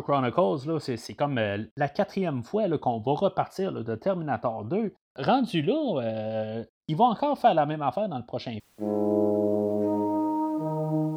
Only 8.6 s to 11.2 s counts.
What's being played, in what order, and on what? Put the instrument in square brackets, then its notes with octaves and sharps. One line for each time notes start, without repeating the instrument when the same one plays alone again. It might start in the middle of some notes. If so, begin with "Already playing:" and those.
[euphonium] G#2 [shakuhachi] E4
[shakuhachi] D#4
[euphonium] D#3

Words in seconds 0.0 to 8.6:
Chronicles, c'est, comme la quatrième fois qu'on va repartir de Terminator 2. Rendu là, ils vont encore faire la même affaire dans le prochain